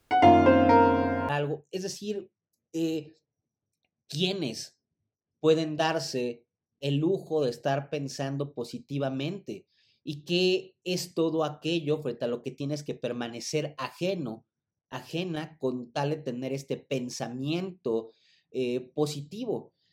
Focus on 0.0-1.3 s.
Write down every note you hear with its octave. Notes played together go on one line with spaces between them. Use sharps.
F#5
F#2 D#3 A#3 F4 F5
C4 C5
A#4